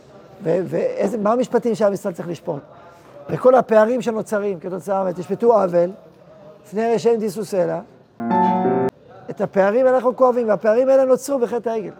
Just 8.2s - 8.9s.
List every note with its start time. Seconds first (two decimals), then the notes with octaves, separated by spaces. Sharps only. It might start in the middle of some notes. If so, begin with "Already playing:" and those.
Already playing: A#2
8.30 F#3 A5
8.47 F#3
8.64 C3